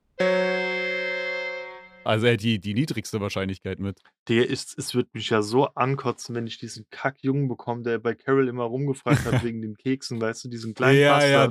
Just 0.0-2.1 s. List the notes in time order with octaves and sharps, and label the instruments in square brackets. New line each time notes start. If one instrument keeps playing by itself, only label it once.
[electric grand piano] F#3 C#5 [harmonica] C5